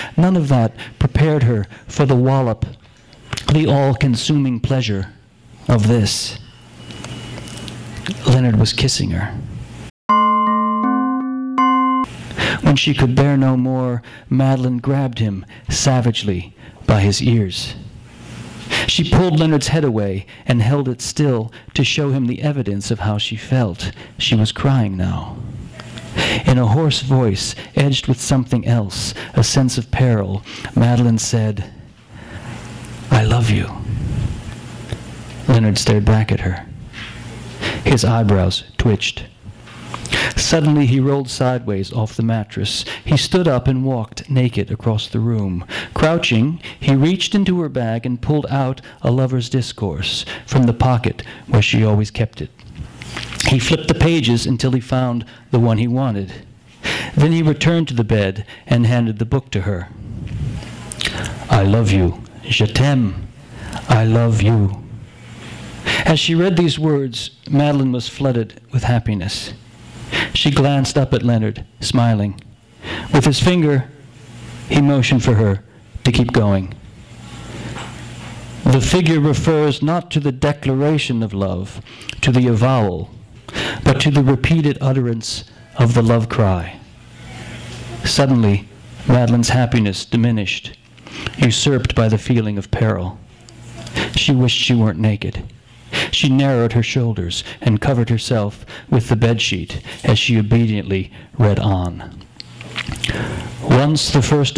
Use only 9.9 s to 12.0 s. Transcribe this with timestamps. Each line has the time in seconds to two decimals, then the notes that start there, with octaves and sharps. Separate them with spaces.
10.09 A3 C6
10.47 A3
10.83 C4
11.20 C4
11.58 C4 C6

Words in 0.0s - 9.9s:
none of that prepared her for the wallop, the all consuming pleasure of this. Leonard was kissing her.